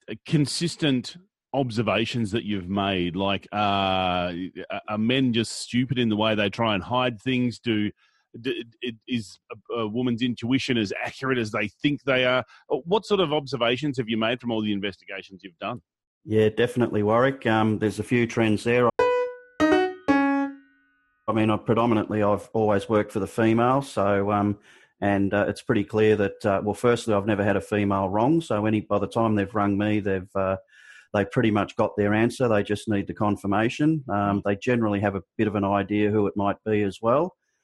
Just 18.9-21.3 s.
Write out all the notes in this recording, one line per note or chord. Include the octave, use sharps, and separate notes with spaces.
B4
D#4
F#4
C#4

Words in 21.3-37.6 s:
I mean, I, predominantly I've always worked for the female, so um, and uh, it's pretty clear that uh, well, firstly, I've never had a female wrong. So any by the time they've rung me, they've uh, they pretty much got their answer. They just need the confirmation. Um, they generally have a bit of an idea who it might be as well.